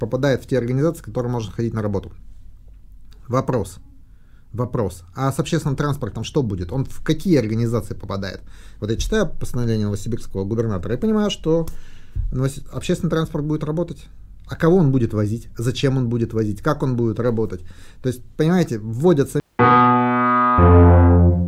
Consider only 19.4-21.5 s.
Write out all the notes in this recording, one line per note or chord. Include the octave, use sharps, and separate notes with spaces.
B2
F2